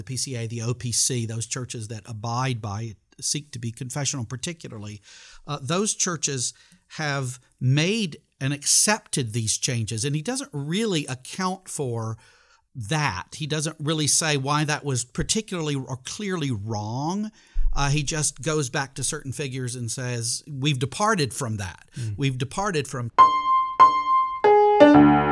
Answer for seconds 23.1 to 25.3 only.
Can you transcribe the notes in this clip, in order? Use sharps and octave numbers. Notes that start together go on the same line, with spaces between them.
C6
C6
G#4
D4
D2